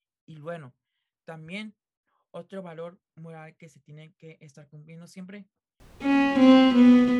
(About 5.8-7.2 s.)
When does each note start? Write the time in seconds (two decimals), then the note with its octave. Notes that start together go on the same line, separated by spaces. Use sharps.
6.02 C#4
6.39 C4
6.74 B3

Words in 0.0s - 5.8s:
Y bueno, también otro valor moral que se tiene que estar cumpliendo siempre